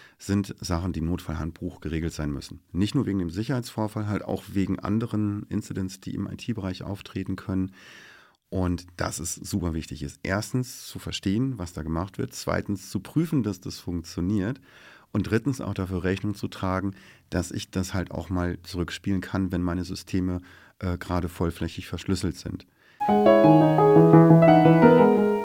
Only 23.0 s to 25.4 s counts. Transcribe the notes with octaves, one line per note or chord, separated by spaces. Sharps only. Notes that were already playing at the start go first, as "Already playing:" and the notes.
Already playing: G#5
G#3 F#5
E4 C#5
D#3 G#5
D#4
G#4
E3
E3
E3
E5
D#4 F#5
E3 B4
B3 A#4
B4
G#3 A#4
G#3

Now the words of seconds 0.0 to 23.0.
sind Sachen, die im Notfallhandbuch geregelt sein müssen. Nicht nur wegen dem Sicherheitsvorfall, halt auch wegen anderen Incidents, die im IT-Bereich auftreten können. Und das ist super wichtig ist. Erstens zu verstehen, was da gemacht wird. Zweitens zu prüfen, dass das funktioniert. Und drittens auch dafür Rechnung zu tragen, dass ich das halt auch mal zurückspielen kann, wenn meine Systeme äh, gerade vollflächig verschlüsselt sind.